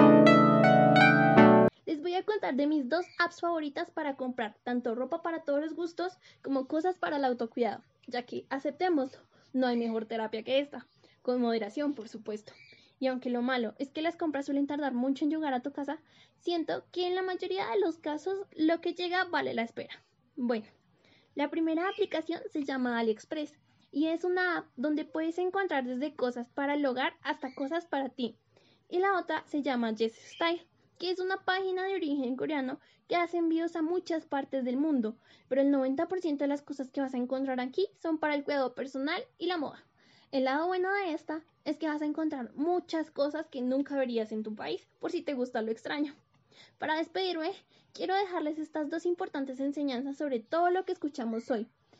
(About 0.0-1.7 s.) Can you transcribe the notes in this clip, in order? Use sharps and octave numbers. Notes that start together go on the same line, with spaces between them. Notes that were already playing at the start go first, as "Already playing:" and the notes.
Already playing: C#3 E3 A3 D4 D#5
E5
F#5
F#5
G5
B2 F#3 A3 D4